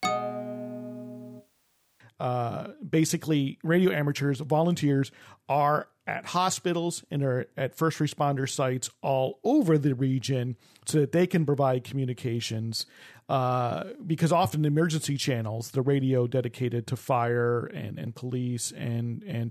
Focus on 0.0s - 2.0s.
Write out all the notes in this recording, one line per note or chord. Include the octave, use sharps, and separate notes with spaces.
B2 G#3 F#5 D#6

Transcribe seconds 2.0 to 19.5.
uh, basically radio amateurs, volunteers are at hospitals and are at first responder sites all over the region so that they can provide communications. Uh, because often emergency channels, the radio dedicated to fire and, and police and, and